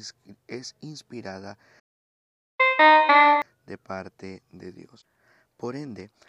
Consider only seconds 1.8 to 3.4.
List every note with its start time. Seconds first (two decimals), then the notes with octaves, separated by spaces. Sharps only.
2.60 C5
2.79 D#4
3.09 D4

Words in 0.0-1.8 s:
es inspirada